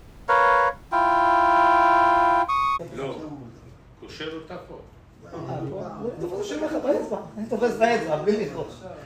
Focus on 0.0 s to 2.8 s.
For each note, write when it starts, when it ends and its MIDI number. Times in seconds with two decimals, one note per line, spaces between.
0.29 0.68 70
0.29 0.68 71
0.29 0.68 73
0.29 0.68 77
0.92 2.42 64
0.92 2.42 65
0.92 2.42 79
2.49 2.76 85
2.49 2.76 87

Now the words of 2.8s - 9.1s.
לא, קושר אותה פה. תופס באצבע, בלי לכרוך.